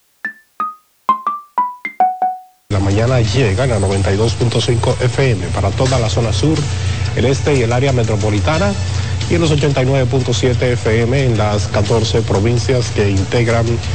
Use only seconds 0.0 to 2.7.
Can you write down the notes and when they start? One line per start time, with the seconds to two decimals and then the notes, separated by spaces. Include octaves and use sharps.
0.25 A6
0.60 D#6
1.09 C6
1.27 D6
1.58 B5
1.85 C7
2.00 F#5
2.22 F#5